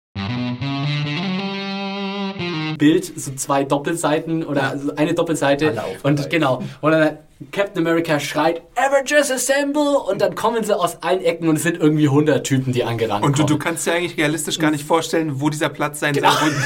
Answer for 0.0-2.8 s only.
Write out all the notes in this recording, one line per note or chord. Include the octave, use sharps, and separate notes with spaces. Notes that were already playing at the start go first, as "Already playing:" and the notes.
G2
B2
B2
C#3
D3
D3
F3
G3
F#3
G3
F3
D#3